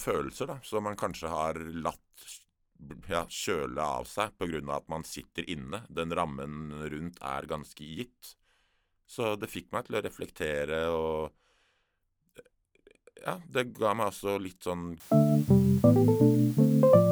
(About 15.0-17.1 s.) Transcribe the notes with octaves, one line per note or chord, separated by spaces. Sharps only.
D3 A3 D4 E5
F2 C3 G3
A2 E3 B3 D5
G4
A4
B2 A3 D4
D3 A3 C4
C5
A2 F3 D5